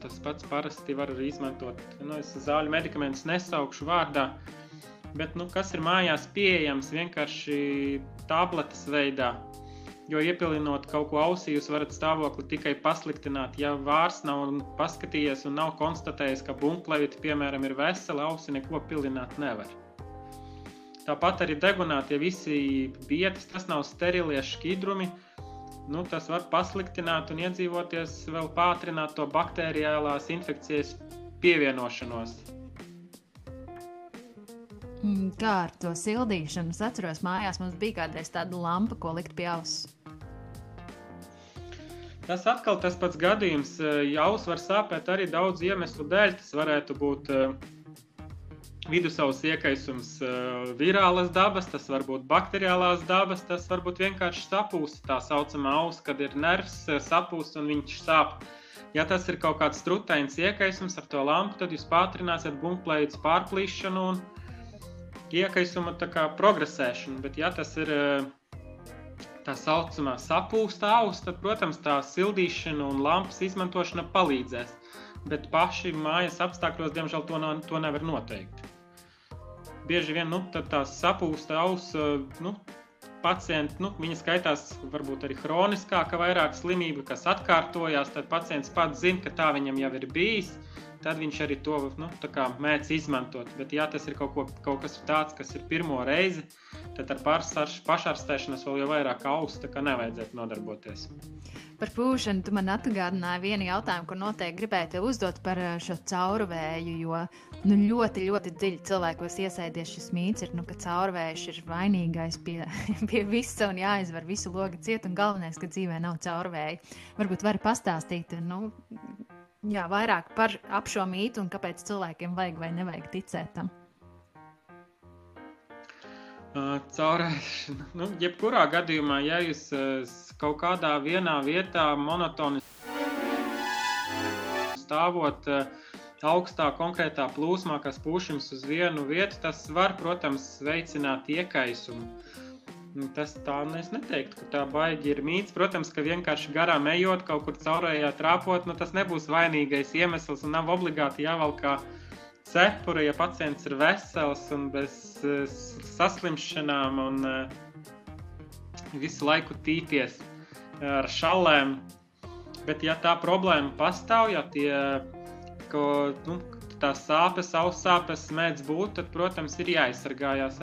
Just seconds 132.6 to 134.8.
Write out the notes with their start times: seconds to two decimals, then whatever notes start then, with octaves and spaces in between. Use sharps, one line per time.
132.79 B3 C#4 D4 A#4 F#5
133.12 A#3 C#4 D4 F4 F#4
133.46 G#5 A5 B5 F#6 G#6 A6
134.04 G2 C4 E4 G#4 A5 F#6
134.39 F#4 D5 E5 G#5 A5